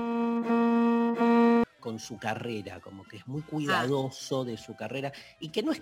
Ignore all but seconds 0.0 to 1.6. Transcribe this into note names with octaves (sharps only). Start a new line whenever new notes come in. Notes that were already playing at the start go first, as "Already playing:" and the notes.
Already playing: A#3
A#3
A#3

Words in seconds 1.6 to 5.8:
con su carrera, como que es muy cuidadoso de su carrera y que no es